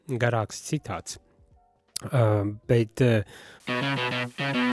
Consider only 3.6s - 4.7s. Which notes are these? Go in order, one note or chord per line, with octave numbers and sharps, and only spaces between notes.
B2
C#3
B2
B2
C#3
B2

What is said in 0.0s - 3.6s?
garāks citāts. Uh, bet uh,